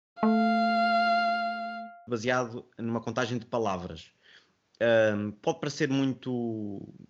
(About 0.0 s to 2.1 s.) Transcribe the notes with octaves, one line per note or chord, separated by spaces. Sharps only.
A3 F5